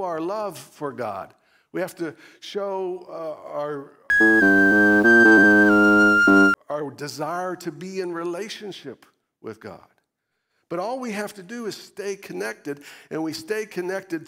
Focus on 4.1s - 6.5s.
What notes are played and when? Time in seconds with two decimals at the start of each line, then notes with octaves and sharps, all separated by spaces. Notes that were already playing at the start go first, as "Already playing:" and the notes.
Already playing: G#6
4.20 A2
4.41 G2 G6
4.72 G#2
5.04 A#2 G6
5.24 A2
5.38 G2
5.44 G#2
5.65 G6
5.69 F6
6.27 G2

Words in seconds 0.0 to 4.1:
our love for God. We have to show uh, our,